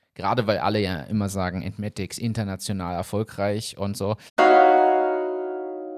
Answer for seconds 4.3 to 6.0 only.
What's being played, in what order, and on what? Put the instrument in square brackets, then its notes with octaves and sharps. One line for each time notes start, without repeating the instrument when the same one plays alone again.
[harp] D#4 E4 F#4 C#5 F5